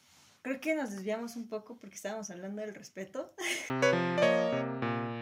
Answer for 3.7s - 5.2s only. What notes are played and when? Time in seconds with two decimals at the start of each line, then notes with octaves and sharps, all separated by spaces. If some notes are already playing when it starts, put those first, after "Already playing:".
Already playing: C3
3.82 B4 C#5
3.93 F3
4.18 D5
4.22 A#3 C#5 D#5
4.52 C3
4.82 A#2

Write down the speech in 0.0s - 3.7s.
Creo que nos desviamos un poco porque estábamos hablando del respeto.